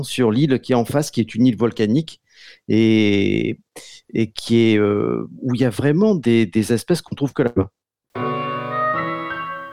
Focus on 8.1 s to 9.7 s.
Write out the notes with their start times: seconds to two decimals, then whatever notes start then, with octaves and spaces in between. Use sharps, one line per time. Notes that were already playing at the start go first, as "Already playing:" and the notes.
8.15 B2 D3 C#5
8.71 D#5
8.94 E3 C#5 E6 B6
9.30 G6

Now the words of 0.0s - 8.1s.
sur l'île qui est en face, qui est une île volcanique et, et qui est euh, où il y a vraiment des, espèces qu'on trouve que là-bas.